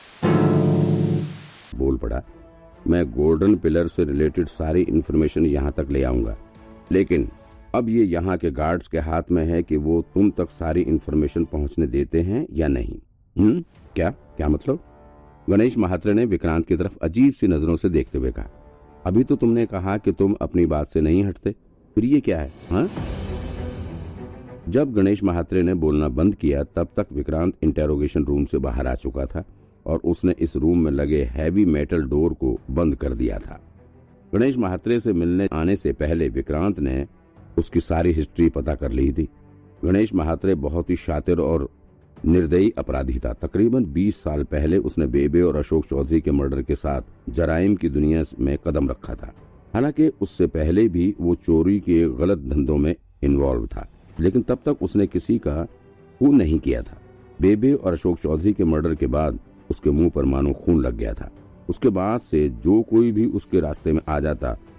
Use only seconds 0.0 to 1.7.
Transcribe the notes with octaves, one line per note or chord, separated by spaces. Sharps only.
G#2 D3 D#3 F3 F#3 A3